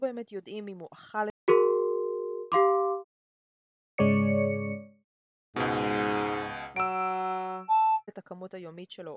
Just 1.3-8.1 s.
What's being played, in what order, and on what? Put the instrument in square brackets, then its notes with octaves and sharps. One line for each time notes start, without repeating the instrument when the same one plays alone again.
[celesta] F#4 G#4 A#4 C6
G4 F5 C6 D6
[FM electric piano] G#2 C#3 G#3 C#5 D5 C#7
[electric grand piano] C#2 B2 [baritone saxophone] G#2
[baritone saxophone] F#3 [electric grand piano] E6 D7
[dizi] A5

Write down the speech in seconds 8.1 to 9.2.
את הכמות היומית שלו